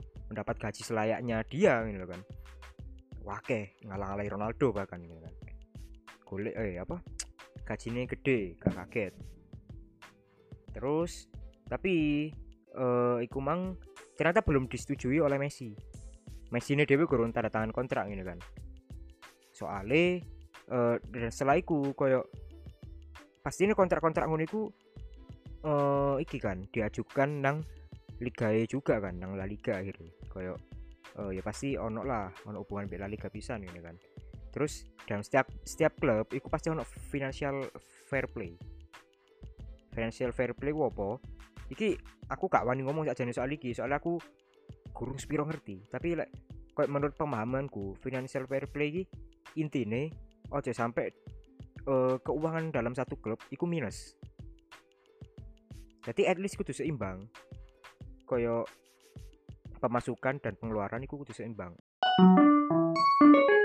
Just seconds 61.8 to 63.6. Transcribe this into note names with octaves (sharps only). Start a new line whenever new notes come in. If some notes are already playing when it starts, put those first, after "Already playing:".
F#5
F#3
D4
E3
C#6
D4
C#5
G#4